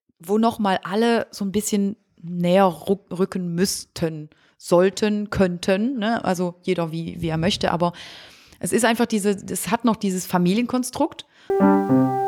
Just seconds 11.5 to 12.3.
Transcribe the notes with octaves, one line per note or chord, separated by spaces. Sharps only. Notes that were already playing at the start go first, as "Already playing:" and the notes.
Already playing: G4
G3 D4
C3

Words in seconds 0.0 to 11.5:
wo nochmal alle so ein bisschen näher rücken müssten sollten, könnten, ne? also jeder wie, wie er möchte, aber es ist einfach diese, es hat noch dieses Familienkonstrukt.